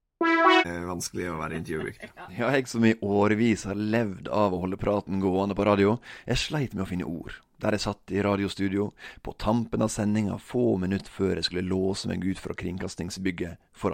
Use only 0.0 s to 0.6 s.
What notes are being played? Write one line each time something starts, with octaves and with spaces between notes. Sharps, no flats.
E4
F#4